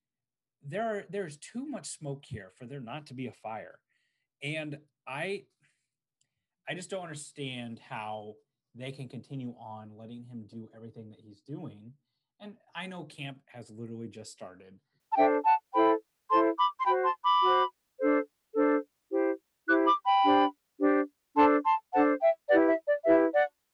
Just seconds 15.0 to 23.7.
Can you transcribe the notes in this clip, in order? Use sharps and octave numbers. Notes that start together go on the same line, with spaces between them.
A5
D4 A4 C5 E5 G5
F#5 A5
E4 A4 C5 G5 B5
E4 A4 C5 A5 C6
B5 D6
C6
F#4 C5 G5 B5
A5 C6
B5 D6
F#4 C5
D4 A4 C5
D4 A4 C5
E4 G4 C5
E4 G4 C5 D6 F#6
B5 D6
G5 B5
D4 G4 C5
D4 G4 C5
D4 A4 C5 A5 C6
A5 C6
D4 A4 C5 F#5 A5
E5 G5
E4 G4 B4 D5 F#5
E5
D5
E4 G4 B4 E5
D5 F#5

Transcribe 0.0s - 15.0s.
There are there's too much smoke here for there not to be a fire. And I I just don't understand how they can continue on letting him do everything that he's doing. And I know camp has literally just started,